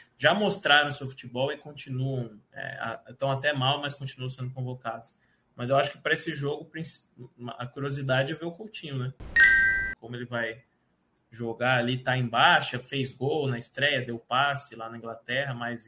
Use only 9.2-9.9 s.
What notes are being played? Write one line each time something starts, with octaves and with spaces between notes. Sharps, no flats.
G6 A#6 B6